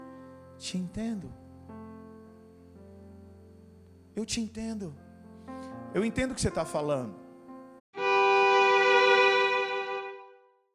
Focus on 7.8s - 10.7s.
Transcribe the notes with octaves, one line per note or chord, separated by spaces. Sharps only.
G4 B4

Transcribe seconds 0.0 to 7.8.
te entendo. Eu te entendo. Eu entendo o que você está falando.